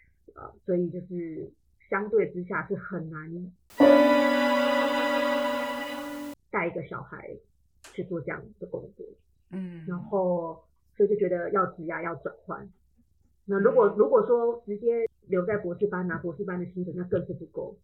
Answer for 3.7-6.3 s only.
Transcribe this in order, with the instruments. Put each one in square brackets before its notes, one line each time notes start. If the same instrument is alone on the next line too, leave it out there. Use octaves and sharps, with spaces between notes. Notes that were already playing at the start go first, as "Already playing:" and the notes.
[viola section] B3 C#4 B5 [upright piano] D4 C#5 D5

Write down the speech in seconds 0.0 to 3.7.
呃，所以就是相对之下是很难